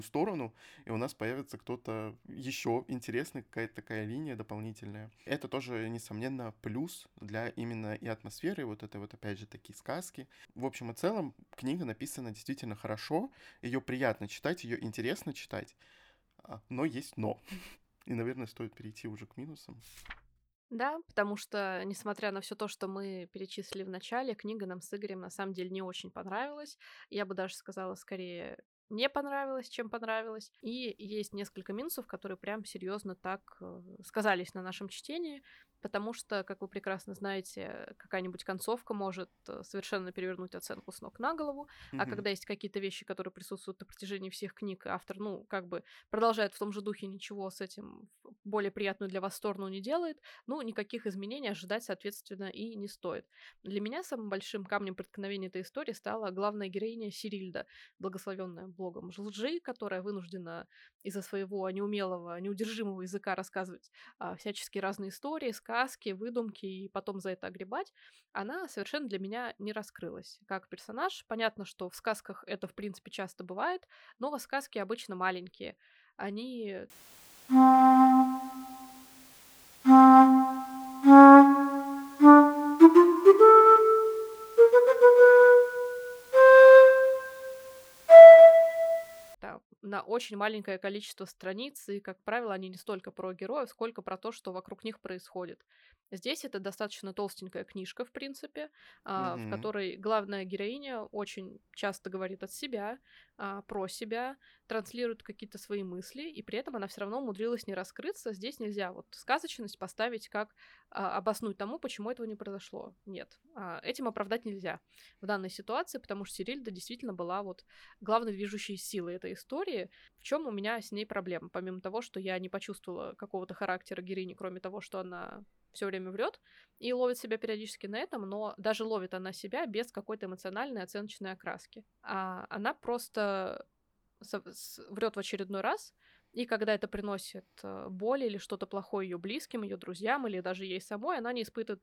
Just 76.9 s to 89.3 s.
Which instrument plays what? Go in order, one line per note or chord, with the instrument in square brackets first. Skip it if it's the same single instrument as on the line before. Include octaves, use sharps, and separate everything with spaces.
[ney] C4
C4
C#4
D4
E4
F4
G4
A4
A#4
B4
C5
B4
B4
C5
E5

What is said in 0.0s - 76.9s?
сторону, и у нас появится кто-то еще интересный, какая-то такая линия дополнительная. Это тоже, несомненно, плюс для именно и атмосферы, и вот это вот опять же такие сказки. В общем и целом, книга написана действительно хорошо, ее приятно читать, ее интересно читать, а, но есть но. И, наверное, стоит перейти уже к минусам. Да, потому что, несмотря на все то, что мы перечислили в начале, книга нам с Игорем на самом деле не очень понравилась. Я бы даже сказала, скорее, не понравилось, чем понравилось. И есть несколько минусов, которые прям серьезно так э, сказались на нашем чтении потому что, как вы прекрасно знаете, какая-нибудь концовка может э, совершенно перевернуть оценку с ног на голову, mm-hmm. а когда есть какие-то вещи, которые присутствуют на протяжении всех книг, автор, ну, как бы продолжает в том же духе, ничего с этим более приятную для вас сторону не делает, ну, никаких изменений ожидать, соответственно, и не стоит. Для меня самым большим камнем преткновения этой истории стала главная героиня Сирильда, благословенная блогом лжи, которая вынуждена из-за своего неумелого, неудержимого языка рассказывать а, всяческие разные истории, сказки, выдумки и потом за это огребать, она совершенно для меня не раскрылась. Как персонаж, понятно, что в сказках это, в принципе, часто бывает, но сказки обычно маленькие они